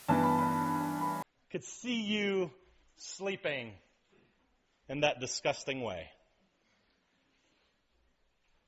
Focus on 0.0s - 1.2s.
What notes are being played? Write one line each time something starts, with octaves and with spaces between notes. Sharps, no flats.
G2 E3 B3 A5
B5
B5
B5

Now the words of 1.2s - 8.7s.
could see you sleeping in that disgusting way.